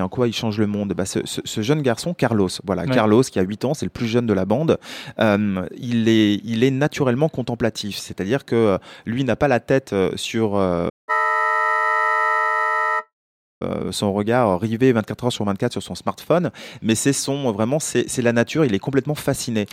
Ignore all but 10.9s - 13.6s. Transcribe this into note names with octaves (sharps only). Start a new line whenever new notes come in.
A4 D#5 B5